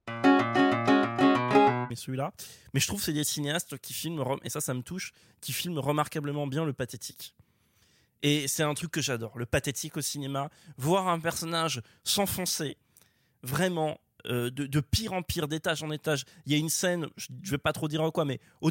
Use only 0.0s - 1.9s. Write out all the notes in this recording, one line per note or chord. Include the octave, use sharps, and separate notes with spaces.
A#2
G#3 C#4 F#4
A#2
G#3 C#4 F#4
A#2
G#3 C#4 F#4
A#2
G#3 C#4 F#4
B2
G#3 C#4 G#4
B2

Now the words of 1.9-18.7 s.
et celui-là, mais je trouve que c'est des cinéastes qui filment et ça, ça me touche, qui filment remarquablement bien le pathétique. Et c'est un truc que j'adore, le pathétique au cinéma, voir un personnage s'enfoncer vraiment euh, de, de pire en pire, d'étage en étage. Il y a une scène, je, je vais pas trop dire en quoi, mais aux